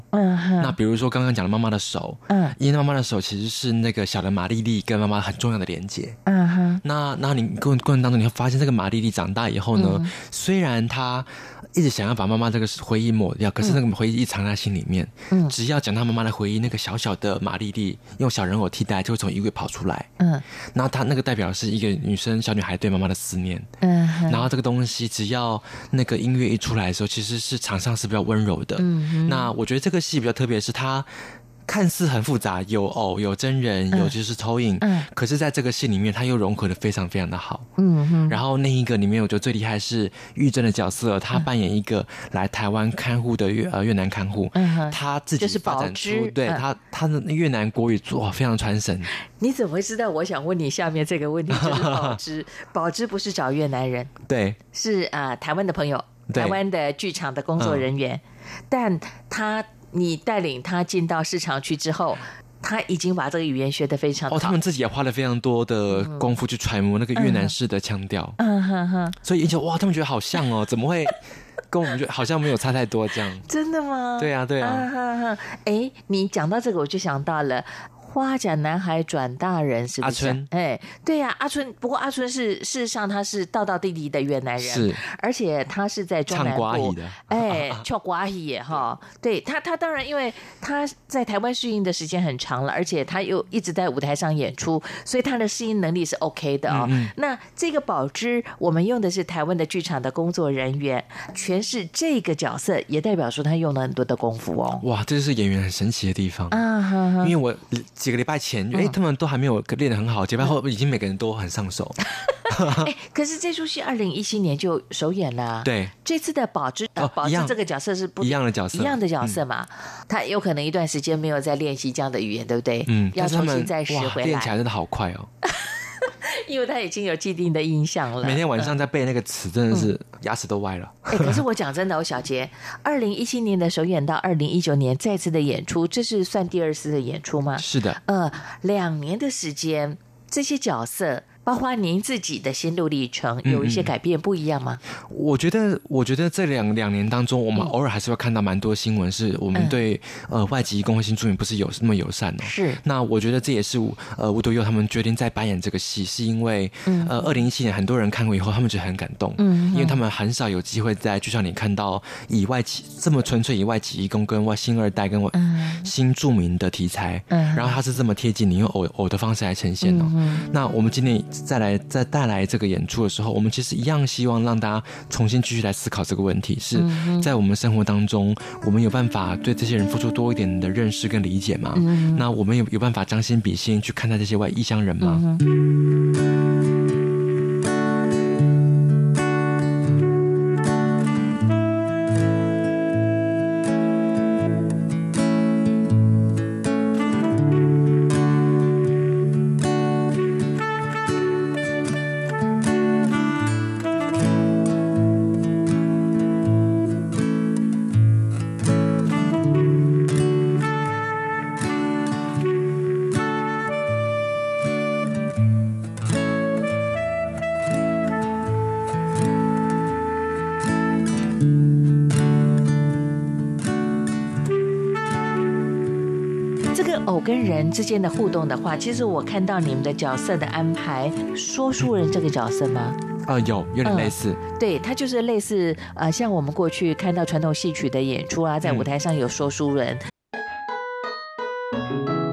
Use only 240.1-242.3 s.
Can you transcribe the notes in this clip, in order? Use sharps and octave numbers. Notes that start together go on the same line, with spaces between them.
G#5
B4
D#5
B4
B2 C#5
C#3
E3 E5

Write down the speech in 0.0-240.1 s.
嗯哼。那比如说刚刚讲的《妈妈的手》，嗯，因为妈妈的手其实是那个小的马丽丽跟妈妈很重要的连接。嗯哼。那那你过过程当中，你会发现这个马丽丽长大以后呢，嗯、虽然她。一直想要把妈妈这个回忆抹掉，可是那个回忆一直藏在心里面。嗯，只要讲到妈妈的回忆，那个小小的玛丽丽用小人偶替代，就会从衣柜跑出来。嗯，然后她那个代表是一个女生小女孩对妈妈的思念。嗯，然后这个东西只要那个音乐一出来的时候，其实是场上是比较温柔的。嗯，那我觉得这个戏比较特别，是它。看似很复杂，有偶有真人，有就是投影，嗯，可是在这个戏里面，它又融合的非常非常的好，嗯哼。然后那一个里面，我觉得最厉害是玉珍的角色，她扮演一个来台湾看护的越呃越南看护，嗯哼，她自己发展出，就是、对她她的越南国语哇非常传神。你怎么会知道？我想问你下面这个问题，就是宝芝， 宝芝不是找越南人，对，是啊、呃，台湾的朋友，台湾的剧场的工作人员，嗯、但他。你带领他进到市场去之后，他已经把这个语言学得非常好。哦，他们自己也花了非常多的功夫去揣摩那个越南式的腔调。嗯哼哼。所以一就哇，他们觉得好像哦， 怎么会跟我们觉得好像没有差太多这样？真的吗？对啊，对啊。嗯哼哼。哎，你讲到这个，我就想到了。花甲男孩转大人是不是？阿春，哎，对呀、啊，阿春。不过阿春是事实上他是道道地地的越南人，是，而且他是在中南部的，哎，唱瓜语哈。对他，他当然因为他在台湾适应的时间很长了，而且他又一直在舞台上演出，所以他的适应能力是 OK 的哦。嗯嗯，那这个宝芝，我们用的是台湾的剧场的工作人员诠释这个角色，也代表说他用了很多的功夫哦。哇，这就是演员很神奇的地方啊！哈哈，因为我。几个礼拜前，哎、嗯，他们都还没有练得很好。结拜后，已经每个人都很上手。哎，可是这出戏二零一七年就首演了。对，这次的宝芝，宝、哦、芝这个角色是不一样的角色，一样的角色嘛？嗯、他有可能一段时间没有在练习这样的语言，对不对？嗯，要重新再学回来。练起来真的好快哦。因为他已经有既定的印象了，每天晚上在背那个词，真的是牙齿都歪了。哎、嗯欸，可是我讲真的，我，小杰，二零一七年的首演到二零一九年再次的演出，这是算第二次的演出吗？是的，呃，两年的时间，这些角色。包括您自己的心路历程有一些改变不一样吗？嗯、我觉得，我觉得这两两年当中，我们偶尔还是会看到蛮多新闻，是我们对、嗯、呃外籍工会新住民不是有那么友善哦。是。那我觉得这也是呃吴多佑他们决定在扮演这个戏，是因为、嗯、呃二零一七年很多人看过以后，他们觉得很感动，嗯，因为他们很少有机会在剧场里看到以外籍这么纯粹以外籍义工跟外新二代跟外新住民的题材，嗯，然后他是这么贴近你用偶偶的方式来呈现哦。嗯、那我们今年再来再带来这个演出的时候，我们其实一样希望让大家重新继续来思考这个问题：是在我们生活当中，我们有办法对这些人付出多一点的认识跟理解吗？那我们有有办法将心比心去看待这些外异乡人吗？之间的互动的话，其实我看到你们的角色的安排，说书人这个角色吗？啊、呃，有有点类似，嗯、对，他就是类似呃，像我们过去看到传统戏曲的演出啊，在舞台上有说书人，